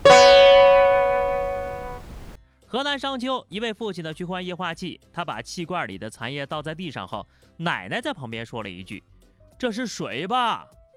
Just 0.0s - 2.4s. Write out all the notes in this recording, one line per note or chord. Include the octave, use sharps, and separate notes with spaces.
B3 C#5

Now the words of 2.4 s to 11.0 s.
河南商丘一位父亲呢去换液化气，他把气罐里的残液倒在地上后，奶奶在旁边说了一句。这是水吧？